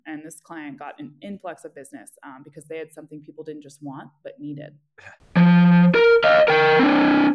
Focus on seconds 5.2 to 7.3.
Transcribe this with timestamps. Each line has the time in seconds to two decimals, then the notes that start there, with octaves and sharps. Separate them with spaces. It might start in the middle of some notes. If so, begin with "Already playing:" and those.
5.37 F3
5.95 A#4
6.24 D#5 F5
6.48 A#4 G5
6.79 C4 D4